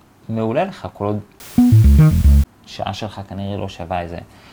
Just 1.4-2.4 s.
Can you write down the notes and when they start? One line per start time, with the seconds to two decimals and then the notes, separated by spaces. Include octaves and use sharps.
1.58 B3
1.72 A2
1.84 C#2
1.98 D#3
2.11 E1
2.24 C#2